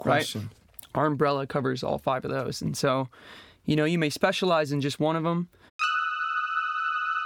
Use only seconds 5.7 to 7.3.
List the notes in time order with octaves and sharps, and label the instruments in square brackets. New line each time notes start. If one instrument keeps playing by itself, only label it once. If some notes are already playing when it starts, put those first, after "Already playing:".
[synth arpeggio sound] D#6 E6 F#6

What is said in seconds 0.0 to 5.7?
question. Our umbrella covers all five of those. And so, you know, you may specialize in just one of them,